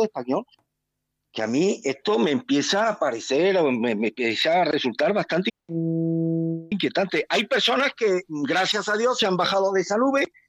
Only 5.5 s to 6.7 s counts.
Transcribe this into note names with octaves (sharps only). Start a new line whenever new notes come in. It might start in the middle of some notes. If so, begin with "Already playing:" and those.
E3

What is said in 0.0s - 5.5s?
español que a mí esto me empieza a parecer, o me, me empieza a resultar bastante